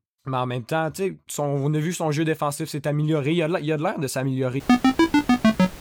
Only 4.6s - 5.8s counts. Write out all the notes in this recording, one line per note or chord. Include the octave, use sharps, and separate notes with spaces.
B3
C4
E4
D4
B3
A3
F#3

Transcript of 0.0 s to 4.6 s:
Mais en même temps, tu sais, on a vu son jeu défensif s'est amélioré. Il a, il a de l'air de s'améliorer.